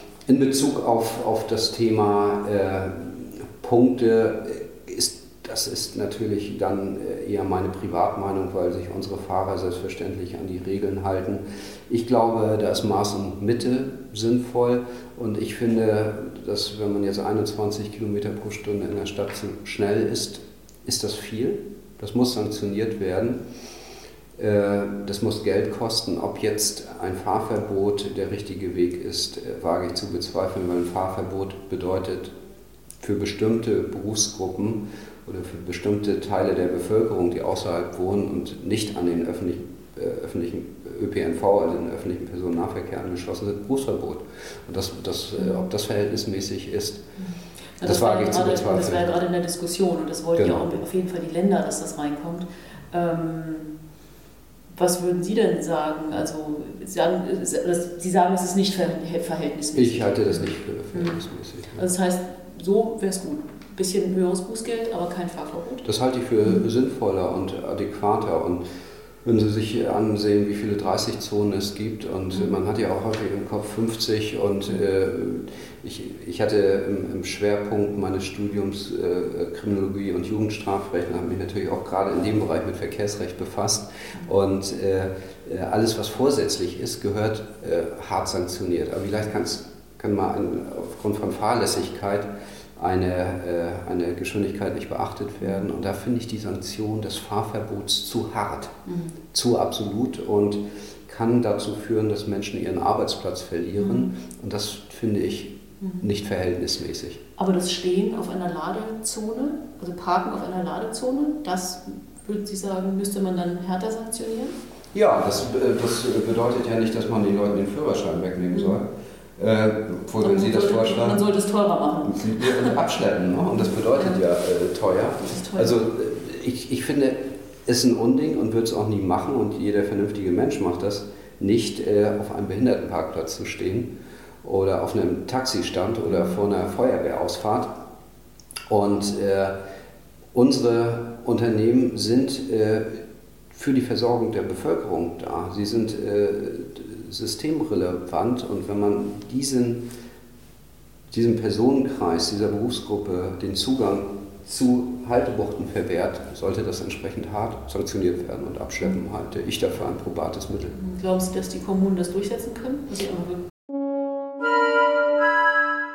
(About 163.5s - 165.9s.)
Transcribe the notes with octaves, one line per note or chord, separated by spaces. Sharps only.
C#4
D4 A#4 B5 F6
B5 E6 G#6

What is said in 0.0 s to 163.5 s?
In Bezug auf, auf das Thema Punkte das ist natürlich dann äh, eher meine Privatmeinung, weil sich unsere Fahrer selbstverständlich an die Regeln halten. Ich glaube, da ist Maß und Mitte sinnvoll und ich finde, dass wenn man jetzt 21 Kilometer pro Stunde in der Stadt zu schnell ist, ist das viel. Das muss sanktioniert werden. Äh, das muss Geld kosten. Ob jetzt ein Fahrverbot der richtige Weg ist, äh, wage ich zu bezweifeln, weil ein Fahrverbot bedeutet für bestimmte Berufsgruppen oder für bestimmte Teile der Bevölkerung, die außerhalb wohnen und nicht an den öffentlichen, äh, öffentlichen ÖPNV, also den öffentlichen Personennahverkehr angeschlossen sind, Berufsverbot. Und das, das, äh, ob das verhältnismäßig ist, ja, das, das wage ich zu bezweifeln. Das war ja gerade in der Diskussion und das wollten genau. ja auch auf jeden Fall die Länder, dass das reinkommt. Ähm, was würden Sie denn sagen? Also Sie sagen, Sie sagen, es ist nicht verhältnismäßig. Ich halte das nicht für verhältnismäßig. Also das heißt, so wäre es gut bisschen höheres Bußgeld, aber kein Fahrverbot? Das halte ich für mhm. sinnvoller und adäquater. Und wenn Sie sich ansehen, wie viele 30-Zonen es gibt, und mhm. man hat ja auch häufig im Kopf 50 und äh, ich, ich hatte im, im, Schwerpunkt meines Studiums äh, Kriminologie und Jugendstrafrecht und habe mich natürlich auch gerade in dem Bereich mit Verkehrsrecht befasst. Und äh, alles, was vorsätzlich ist, gehört äh, hart sanktioniert. Aber vielleicht kann man aufgrund von Fahrlässigkeit eine, äh, eine Geschwindigkeit nicht beachtet werden. Und da finde ich die Sanktion des Fahrverbots zu hart, mhm. zu absolut und kann dazu führen, dass Menschen ihren Arbeitsplatz verlieren. Mhm. Und das finde ich mhm. nicht verhältnismäßig. Aber das Stehen auf einer Ladezone, also Parken auf einer Ladezone, das würden Sie sagen, müsste man dann härter sanktionieren? Ja, das, äh, das bedeutet ja nicht, dass man den Leuten den Führerschein wegnehmen soll. Äh, wo, wenn Sie das vorschlagen. Man sollte es teurer machen. Abschleppen, ne? und das bedeutet ja, äh, teuer. teuer. Also äh, ich, ich finde, es ist ein Unding und würde es auch nie machen und jeder vernünftige Mensch macht das, nicht äh, auf einem Behindertenparkplatz zu stehen oder auf einem Taxistand oder vor einer Feuerwehrausfahrt. Und äh, unsere Unternehmen sind äh, für die Versorgung der Bevölkerung da. Sie sind systemrelevant und wenn man diesen, diesem Personenkreis, dieser Berufsgruppe den Zugang zu Haltebuchten verwehrt, sollte das entsprechend hart sanktioniert werden und abschleppen halte ich dafür ein probates Mittel. Glauben Sie, dass die Kommunen das durchsetzen können, dass sie